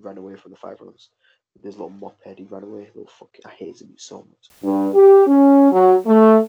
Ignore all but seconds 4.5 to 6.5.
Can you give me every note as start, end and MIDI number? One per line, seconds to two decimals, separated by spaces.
4.63 4.88 43
4.93 5.25 67
5.27 5.68 61
5.72 5.94 54
6.06 6.38 57